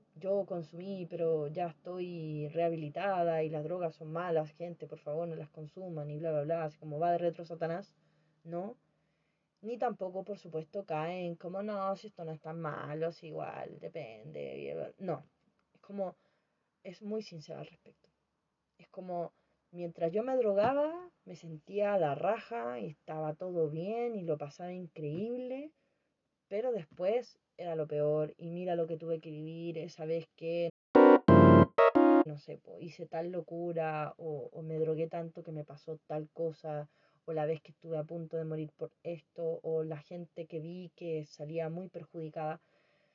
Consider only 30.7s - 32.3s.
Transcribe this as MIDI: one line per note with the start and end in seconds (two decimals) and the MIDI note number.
30.95 31.16 60
30.95 31.16 62
30.95 31.16 66
30.95 31.16 70
30.95 31.16 71
31.28 31.63 43
31.28 31.63 49
31.28 31.63 53
31.28 31.63 58
31.28 31.63 64
31.28 31.63 72
31.78 31.88 70
31.78 31.88 73
31.78 31.88 75
31.78 31.88 76
31.95 32.22 61
31.95 32.22 63
31.95 32.22 65